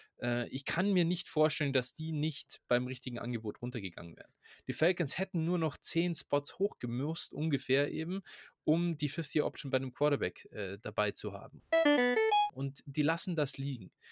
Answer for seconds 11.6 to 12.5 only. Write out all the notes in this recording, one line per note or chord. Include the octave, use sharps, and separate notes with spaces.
E5
D4
B3
A4
G#5